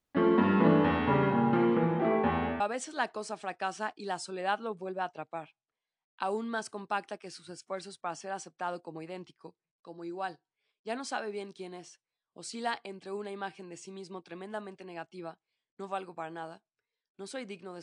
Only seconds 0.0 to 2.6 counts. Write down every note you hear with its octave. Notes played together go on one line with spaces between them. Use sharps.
F3 A3 C#4
G2
E3 A3 D4
E2
C#3 G3
A#2
F3 A#3
E3
A3 E4 G4
E2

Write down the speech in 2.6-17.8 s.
a veces la cosa fracasa y la soledad lo vuelve a atrapar, aún más compacta que sus esfuerzos para ser aceptado como idéntico, como igual. Ya no sabe bien quién es, oscila entre una imagen de sí mismo tremendamente negativa, no valgo para nada, no soy digno de